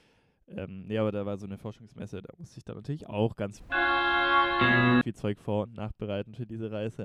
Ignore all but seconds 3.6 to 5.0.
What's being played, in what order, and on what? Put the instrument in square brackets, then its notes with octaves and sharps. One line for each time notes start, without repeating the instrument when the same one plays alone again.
[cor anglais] C#4 [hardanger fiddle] F4 [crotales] F#6 G#6 E7
[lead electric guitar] B2 [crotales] G#6 E7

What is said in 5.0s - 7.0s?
viel Zeug vor- und nachbereiten für diese Reise.